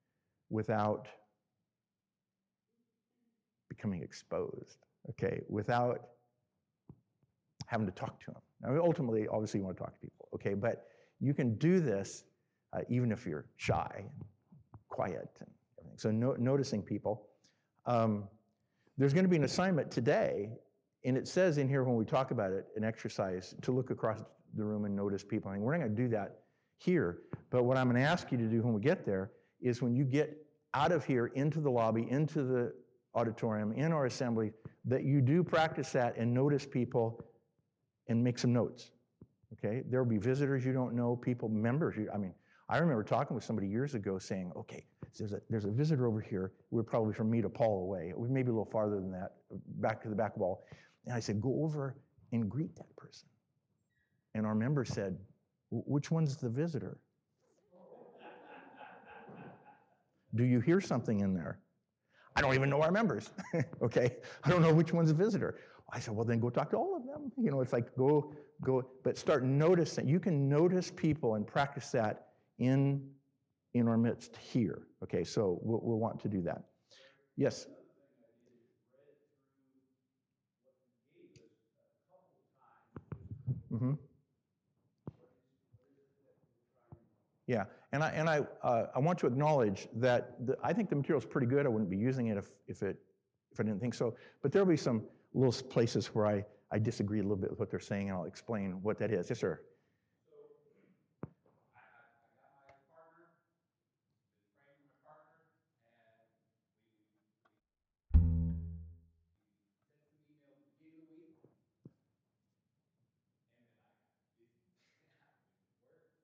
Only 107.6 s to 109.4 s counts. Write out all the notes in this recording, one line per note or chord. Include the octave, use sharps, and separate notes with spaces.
E2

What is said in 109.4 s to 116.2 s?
sent some email at the beginning of the week. And then I got busy, with work,